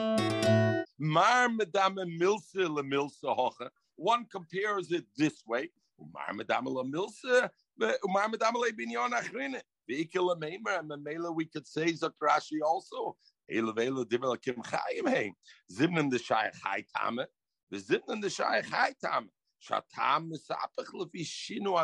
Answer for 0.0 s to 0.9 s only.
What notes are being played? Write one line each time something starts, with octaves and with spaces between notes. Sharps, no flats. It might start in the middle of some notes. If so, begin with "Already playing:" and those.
Already playing: A3
A2 F#4
G4
A2 F#4